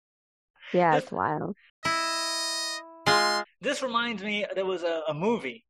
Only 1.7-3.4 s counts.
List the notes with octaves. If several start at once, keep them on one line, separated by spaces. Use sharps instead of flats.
E4 D#5
G#3 F4 C6